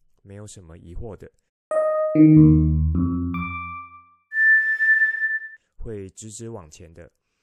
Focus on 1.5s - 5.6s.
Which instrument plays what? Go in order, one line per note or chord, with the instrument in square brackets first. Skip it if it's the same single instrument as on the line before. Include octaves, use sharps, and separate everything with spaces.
[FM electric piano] D#5
D#3
D#2
F2
D6
[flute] A6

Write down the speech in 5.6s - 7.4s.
会直直往前的。